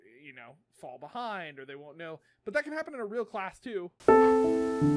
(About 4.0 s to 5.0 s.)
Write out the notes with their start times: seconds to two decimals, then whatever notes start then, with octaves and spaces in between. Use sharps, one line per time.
4.08 C4 A4
4.44 E4
4.81 D3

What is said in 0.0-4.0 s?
you know, fall behind or they won't know. But that can happen in a real class too.